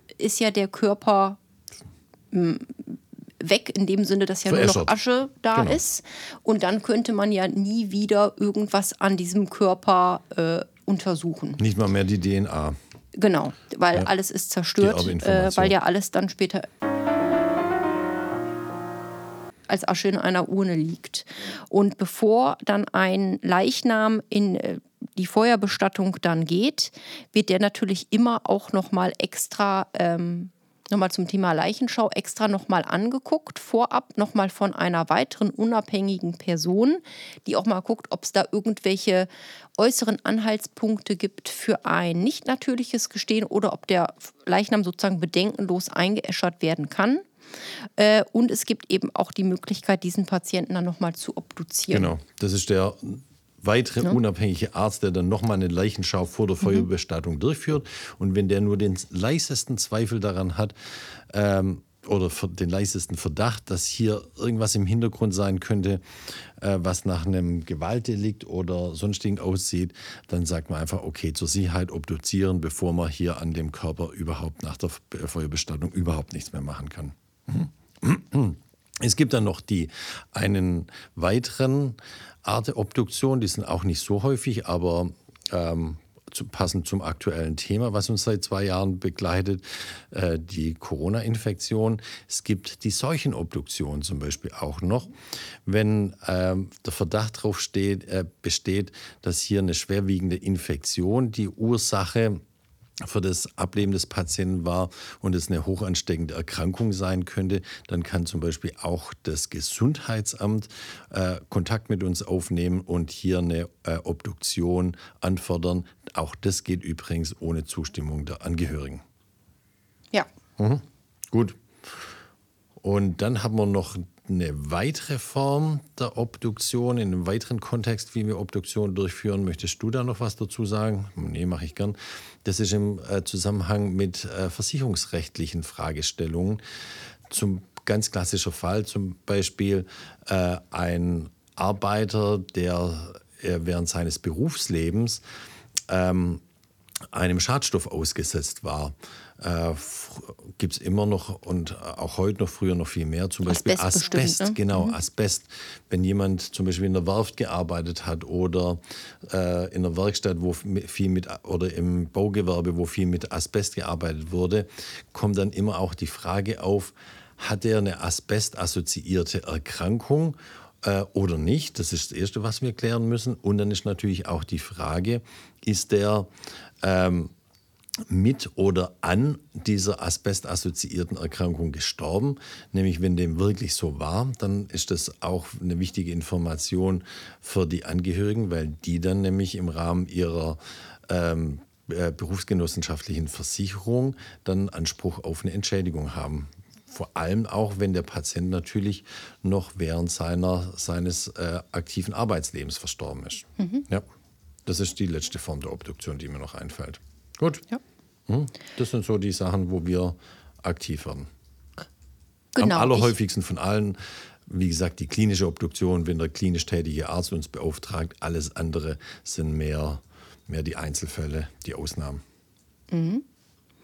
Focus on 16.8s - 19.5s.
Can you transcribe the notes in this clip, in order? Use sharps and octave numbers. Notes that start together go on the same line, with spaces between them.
G#2 C#4 D#4
D4 E4
F3
D4 E4
G2 F4
F#4
D#4 F4
F#3
A#2
F3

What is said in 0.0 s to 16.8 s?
ist ja der Körper mh, weg, in dem Sinne, dass ja nur noch Asche da genau. ist. Und dann könnte man ja nie wieder irgendwas an diesem Körper äh, untersuchen. Nicht mal mehr die DNA. Genau, weil ja. alles ist zerstört, äh, weil ja alles dann später